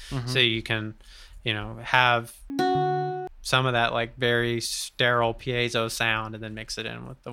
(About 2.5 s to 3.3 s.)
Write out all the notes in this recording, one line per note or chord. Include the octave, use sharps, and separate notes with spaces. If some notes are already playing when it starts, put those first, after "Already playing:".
Already playing: C#4
F#4
D3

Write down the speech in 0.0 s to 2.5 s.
so you can, you know, have